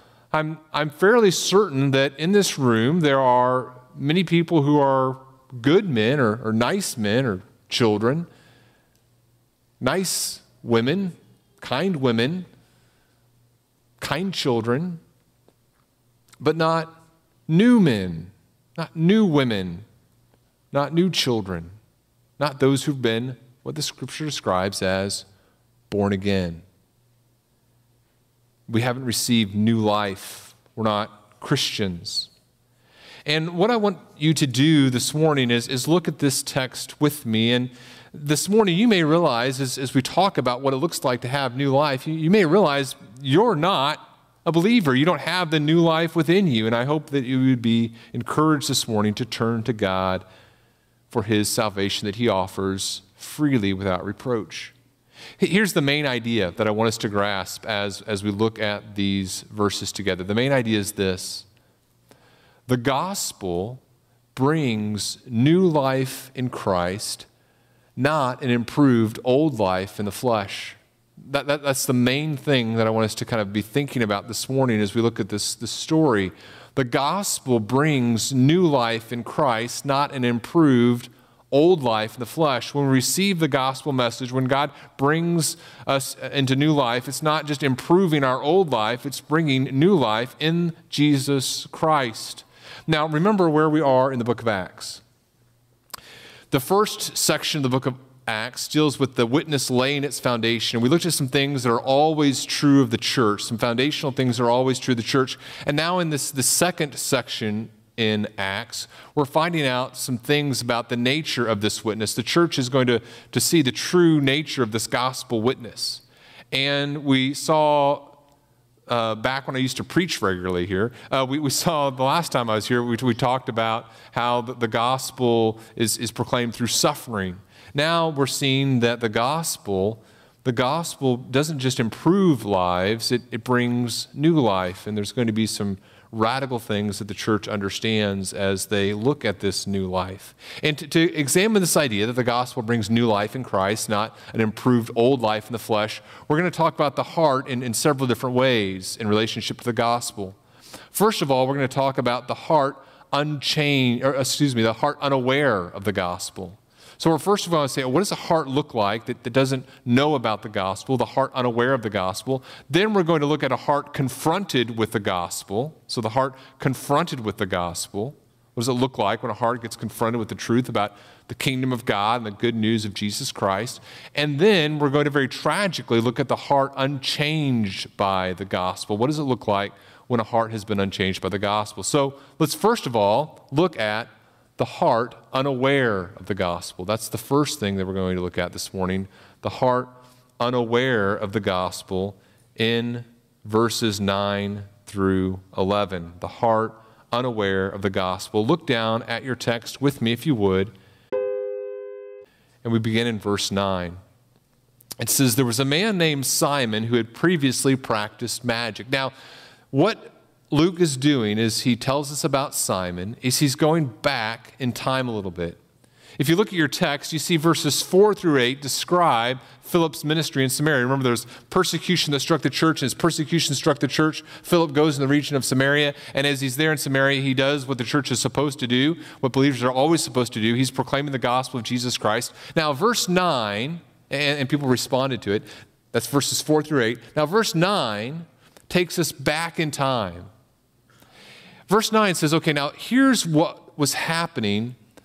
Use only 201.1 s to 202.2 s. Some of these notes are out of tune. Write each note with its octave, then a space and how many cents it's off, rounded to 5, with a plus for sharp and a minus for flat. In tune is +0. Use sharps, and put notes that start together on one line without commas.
G#4 -45 C5 -45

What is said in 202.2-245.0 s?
and we begin in verse 9. It says, There was a man named Simon who had previously practiced magic. Now, what Luke is doing is he tells us about Simon, is he's going back in time a little bit. If you look at your text, you see verses 4 through 8 describe Philip's ministry in Samaria. Remember, there's persecution that struck the church, and as persecution struck the church, Philip goes in the region of Samaria, and as he's there in Samaria, he does what the church is supposed to do, what believers are always supposed to do. He's proclaiming the gospel of Jesus Christ. Now, verse 9, and, and people responded to it, that's verses 4 through 8. Now, verse 9 takes us back in time. Verse 9 says, okay, now here's what was happening